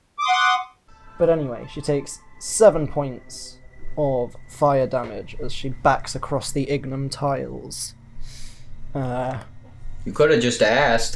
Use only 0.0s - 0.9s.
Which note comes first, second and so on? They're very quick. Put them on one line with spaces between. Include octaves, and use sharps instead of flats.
D6 D#6 C6 F#5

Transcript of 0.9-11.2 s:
But anyway, she takes seven points of fire damage as she backs across the ignum tiles. Uh, You could have just asked.